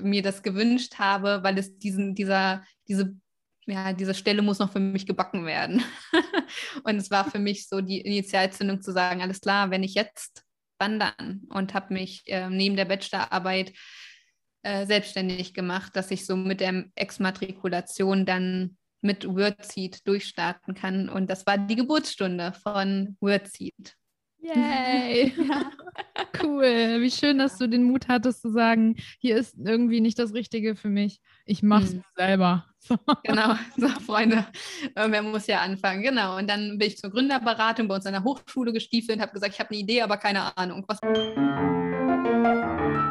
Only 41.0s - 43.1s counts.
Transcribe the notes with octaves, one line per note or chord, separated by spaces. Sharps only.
A3
G7
C#3
F2
C4
F4
A#3
F5
E2
D2
E6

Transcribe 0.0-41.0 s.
mir das gewünscht habe, weil es diesen, dieser, diese ja, diese Stelle muss noch für mich gebacken werden. und es war für mich so die Initialzündung zu sagen, alles klar, wenn ich jetzt, wann dann? Und habe mich äh, neben der Bachelorarbeit äh, selbstständig gemacht, dass ich so mit der Exmatrikulation dann mit WordSeed durchstarten kann. Und das war die Geburtsstunde von WordSeed. Yay! ja. Cool. Wie schön, dass du den Mut hattest zu sagen, hier ist irgendwie nicht das Richtige für mich. Ich mache es mhm. selber. So. Genau, so Freunde, wer muss ja anfangen. Genau. Und dann bin ich zur Gründerberatung bei uns an der Hochschule gestiefelt und habe gesagt, ich habe eine Idee, aber keine Ahnung. Was